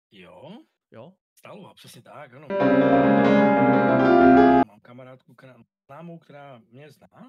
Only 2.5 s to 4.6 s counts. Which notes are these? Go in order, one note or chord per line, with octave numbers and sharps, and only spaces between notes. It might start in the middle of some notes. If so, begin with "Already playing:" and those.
Already playing: G3
C#3 C4
A#3
C#3
G#3
A#3
G3 G#3
G#3
C3 A#3
C4
C3 E4
G4
F4
C2 G4
G#4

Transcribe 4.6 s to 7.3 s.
Mám kamarádku, která, známou, která mě zná